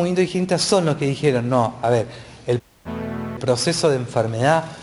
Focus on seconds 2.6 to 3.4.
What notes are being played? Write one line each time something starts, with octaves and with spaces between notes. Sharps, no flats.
E2 B2 A3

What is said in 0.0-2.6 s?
movimientos higienistas son los que dijeron, no, a ver, el